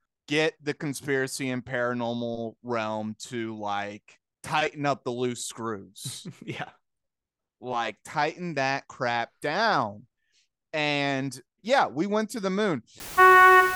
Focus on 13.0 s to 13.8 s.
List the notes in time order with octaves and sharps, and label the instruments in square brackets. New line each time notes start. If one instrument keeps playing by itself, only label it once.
[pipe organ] F#4